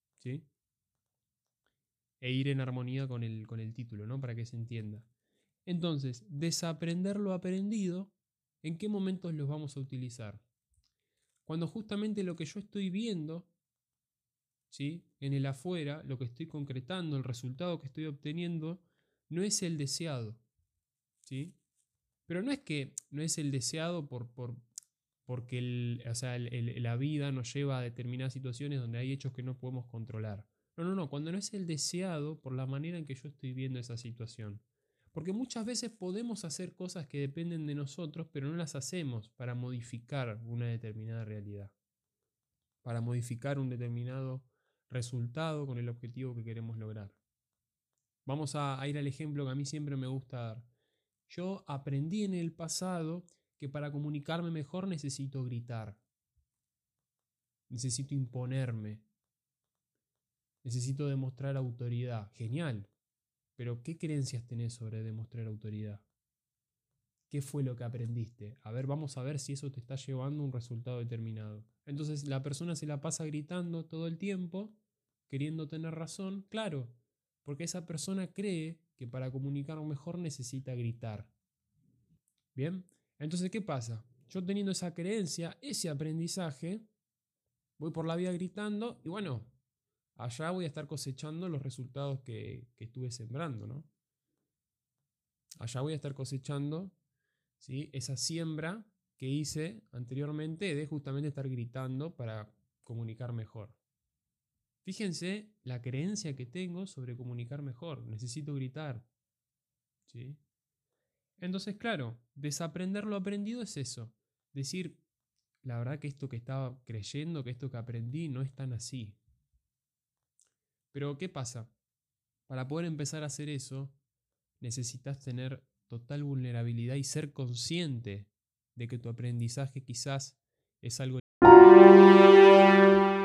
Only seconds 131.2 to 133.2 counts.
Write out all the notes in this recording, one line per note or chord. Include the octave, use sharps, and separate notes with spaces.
G3 F4 F#4 A#5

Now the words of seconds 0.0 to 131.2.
¿sí? E ir en armonía con el, con el título, ¿no? Para que se entienda. Entonces, desaprender lo aprendido, ¿en qué momentos los vamos a utilizar? Cuando justamente lo que yo estoy viendo, ¿sí? en el afuera, lo que estoy concretando, el resultado que estoy obteniendo, no es el deseado. ¿sí? Pero no es que no es el deseado por, por porque la vida nos lleva a determinadas situaciones donde hay hechos que no podemos controlar. No, no, no, cuando no es el deseado por la manera en que yo estoy viendo esa situación. Porque muchas veces podemos hacer cosas que dependen de nosotros, pero no las hacemos para modificar una determinada realidad, para modificar un determinado resultado con el objetivo que queremos lograr. Vamos a, ir al ejemplo que a mí siempre me gusta dar. Yo aprendí en el pasado que para comunicarme mejor necesito gritar, necesito imponerme, necesito demostrar autoridad. Genial, pero ¿qué creencias tenés sobre demostrar autoridad? ¿Qué fue lo que aprendiste? A ver, vamos a ver si eso te está llevando a un resultado determinado. Entonces la persona se la pasa gritando todo el tiempo, queriendo tener razón, claro, porque esa persona cree que para comunicar mejor necesita gritar. Bien, entonces, ¿qué pasa? Yo teniendo esa creencia, ese aprendizaje, voy por la vida gritando y bueno, allá voy a estar cosechando los resultados que, estuve sembrando, ¿no? Allá voy a estar cosechando ¿sí? esa siembra que hice anteriormente de justamente estar gritando para comunicar mejor. Fíjense la creencia que tengo sobre comunicar mejor. Necesito gritar. ¿Sí? Entonces, claro, desaprender lo aprendido es eso. Decir, la verdad que esto que estaba creyendo, que esto que aprendí no es tan así. Pero, ¿qué pasa? Para poder empezar a hacer eso, necesitas tener total vulnerabilidad y ser consciente de que tu aprendizaje quizás es algo